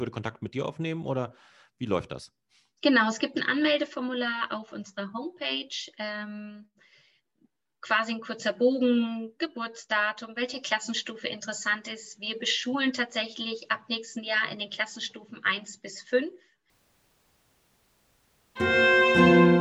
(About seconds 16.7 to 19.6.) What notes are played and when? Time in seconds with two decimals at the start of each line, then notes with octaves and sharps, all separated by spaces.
18.60 A#3 F#4 C5
19.14 F3 B3 F4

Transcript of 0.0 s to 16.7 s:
würde Kontakt mit dir aufnehmen oder wie läuft das? Genau, es gibt ein Anmeldeformular auf unserer Homepage. Ähm, quasi ein kurzer Bogen, Geburtsdatum, welche Klassenstufe interessant ist. Wir beschulen tatsächlich ab nächsten Jahr in den Klassenstufen 1 bis 5.